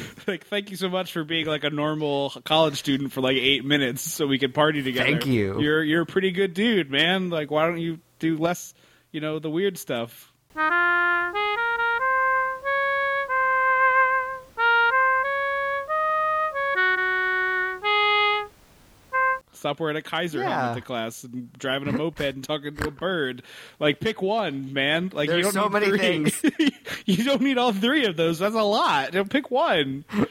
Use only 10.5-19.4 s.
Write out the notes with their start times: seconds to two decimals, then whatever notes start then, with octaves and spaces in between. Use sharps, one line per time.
10.57 D#4
10.70 F4
11.34 G#4
11.57 A#4
11.78 A#4
11.99 C5
12.64 C#5
13.29 C5
14.59 A#4
14.91 C5
15.24 C#5
15.89 D#5
16.53 C#5
16.76 F#4
16.97 F#4
17.84 G#4
19.13 C5